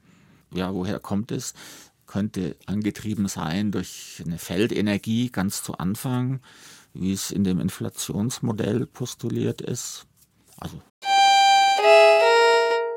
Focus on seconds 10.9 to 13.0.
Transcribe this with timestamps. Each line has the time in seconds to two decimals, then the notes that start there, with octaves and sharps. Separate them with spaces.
11.05 G5
11.80 G#4 E5
12.23 A#4